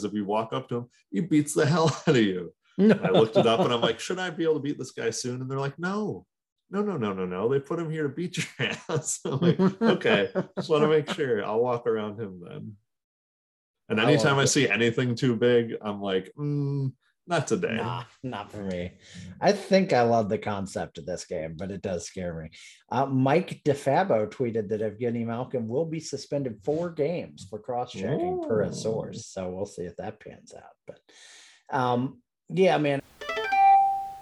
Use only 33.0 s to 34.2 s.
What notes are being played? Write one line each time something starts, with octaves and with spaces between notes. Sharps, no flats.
D5
E5
A4
G5
G4